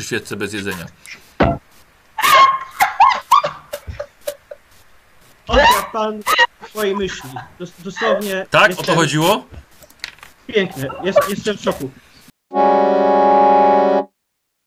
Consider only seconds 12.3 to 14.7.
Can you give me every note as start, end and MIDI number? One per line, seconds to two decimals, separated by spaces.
12.53 13.99 55
12.53 13.99 56
12.53 13.99 61
12.53 13.99 66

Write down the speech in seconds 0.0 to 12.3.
świeczce bez jedzenia. Odkradł pan swoje myśli. Dos, dosłownie... Tak? O jestem to chodziło? Piękne. Jest, jestem w szoku.